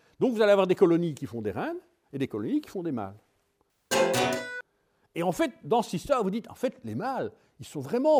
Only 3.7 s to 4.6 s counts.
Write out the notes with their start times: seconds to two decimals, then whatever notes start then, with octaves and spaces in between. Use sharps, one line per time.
3.91 F3 G3 A3 C#4 B4 C5
4.14 F#2 C#3 E3 F#3 B3 C#4
4.33 B4